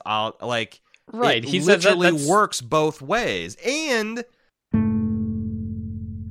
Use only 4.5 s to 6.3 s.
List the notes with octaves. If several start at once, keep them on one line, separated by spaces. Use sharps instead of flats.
F1 G#2 A3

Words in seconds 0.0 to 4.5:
"I'll like." Right. He said that, literally works both ways. And